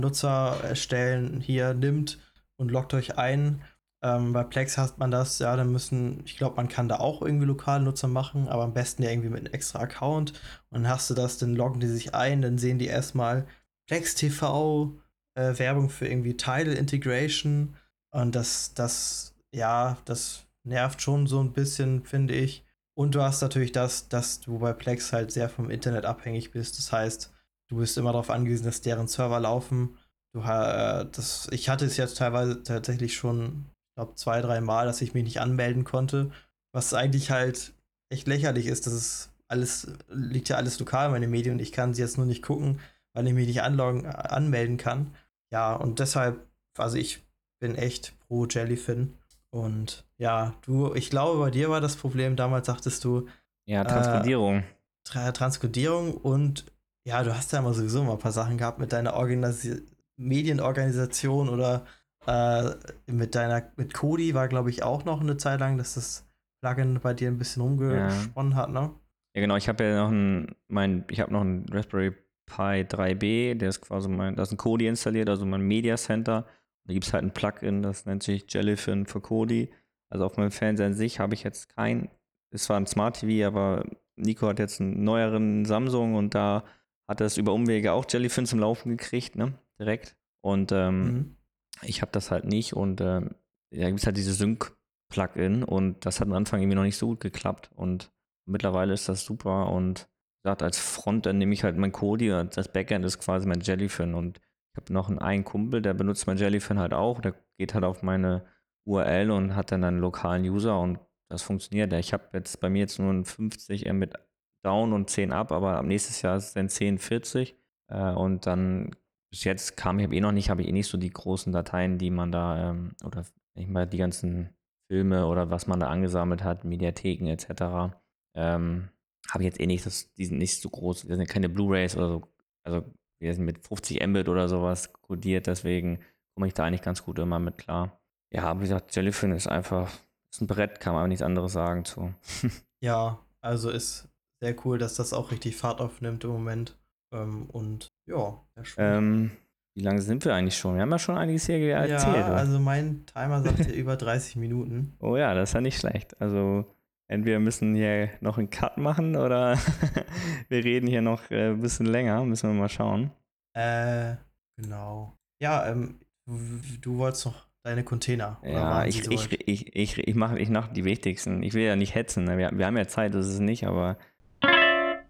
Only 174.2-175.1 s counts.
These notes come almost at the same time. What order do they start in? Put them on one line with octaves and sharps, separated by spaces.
C#4 F4 E4 E5 D5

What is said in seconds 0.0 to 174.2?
Nutzer erstellen. Hier nimmt und loggt euch ein. Ähm, bei Plex hat man das, ja, dann müssen, ich glaube, man kann da auch irgendwie lokalen Nutzer machen, aber am besten ja irgendwie mit einem extra Account. Und dann hast du das, dann loggen die sich ein, dann sehen die erstmal Plex TV, äh, Werbung für irgendwie Tidal Integration. Und das, das, ja, das nervt schon so ein bisschen, finde ich. Und du hast natürlich das, dass du bei Plex halt sehr vom Internet abhängig bist. Das heißt, du bist immer darauf angewiesen, dass deren Server laufen. Du, äh, das, ich hatte es jetzt teilweise tatsächlich schon, glaube, zwei, drei Mal, dass ich mich nicht anmelden konnte. Was eigentlich halt echt lächerlich ist. Das ist alles, liegt ja alles lokal, meine Medien, und ich kann sie jetzt nur nicht gucken, weil ich mich nicht anloggen, anmelden kann. Ja, und deshalb, also ich bin echt pro Jellyfin. Und ja, du, ich glaube, bei dir war das Problem, damals sagtest du. Ja, Transkodierung. Äh, Tra Transkodierung und ja, du hast ja immer sowieso mal ein paar Sachen gehabt mit deiner Organis Medienorganisation oder äh, mit deiner, mit Kodi war, glaube ich, auch noch eine Zeit lang, dass das Plugin bei dir ein bisschen rumgesponnen ja. hat, ne? Ja, genau, ich habe ja noch ein, mein, ich habe noch ein Raspberry Pi 3B, der ist quasi mein, da ist ein Kodi installiert, also mein Media Center. Da gibt es halt ein Plugin, das nennt sich Jellyfin für Kodi. Also auf meinem Fernseher an sich habe ich jetzt kein, es war ein Smart TV, aber Nico hat jetzt einen neueren Samsung und da hat er es über Umwege auch Jellyfin zum Laufen gekriegt, ne? Direkt. Und ähm, mhm. Ich habe das halt nicht und ähm, da gibt es halt diese Sync-Plugin und das hat am Anfang irgendwie noch nicht so gut geklappt und mittlerweile ist das super und gesagt, als Frontend nehme ich halt mein Kodi und das Backend ist quasi mein Jellyfin und ich habe noch einen, Kumpel, der benutzt mein Jellyfin halt auch. Der geht halt auf meine URL und hat dann einen lokalen User und das funktioniert. Ich habe jetzt bei mir jetzt nur ein 50 mit Down und 10 Up, aber am nächsten Jahr ist es dann 10, 40. Äh, und dann bis jetzt kam ich eh noch nicht, habe ich eh nicht so die großen Dateien, die man da, ähm, oder nicht mal die ganzen Filme oder was man da angesammelt hat, Mediatheken etc. Ähm, habe ich jetzt eh nicht, das, die sind nicht so groß, das sind keine Blu-Rays oder so. Also wir sind mit 50 Mbit oder sowas codiert, deswegen komme ich da eigentlich ganz gut immer mit klar. Ja, wie gesagt, Jellyfin ist einfach, ist ein Brett, kann man aber nichts anderes sagen zu. ja, also ist sehr cool, dass das auch richtig Fahrt aufnimmt im Moment. Ähm, und ja, ähm, wie lange sind wir eigentlich schon? Wir haben ja schon einiges hier erzählt. Ja, also mein Timer sagt hier über 30 Minuten. Oh ja, das ist ja nicht schlecht. Also entweder müssen hier noch einen Cut machen oder wir reden hier noch äh, ein bisschen länger. Müssen wir mal schauen. Äh, genau. Ja, ähm, du wolltest noch deine Container. Ja, ich, ich, ich, ich, ich mache ich mach die wichtigsten. Ich will ja nicht hetzen. Ne? Wir, wir haben ja Zeit, das ist es nicht, aber